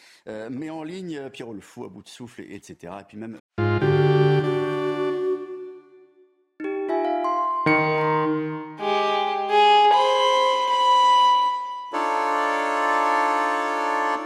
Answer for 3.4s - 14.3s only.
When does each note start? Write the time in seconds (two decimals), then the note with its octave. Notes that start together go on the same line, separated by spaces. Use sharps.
3.58 G#2 F4
3.82 D3 F#4 G4
4.44 D4 F#4
6.60 D#4 G4
6.89 F4 E5 G#5
7.05 F5
7.24 C6
7.66 D#3 C#7
7.98 A#5 C6
8.80 G#3 G4
9.50 G#4
9.94 C5 B5
10.70 B5
11.93 D4 D#4 F4 A4 C#5 D5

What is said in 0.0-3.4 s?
Euh, mais en ligne, Pierrot le Fou, à bout de souffle, etc. Et puis même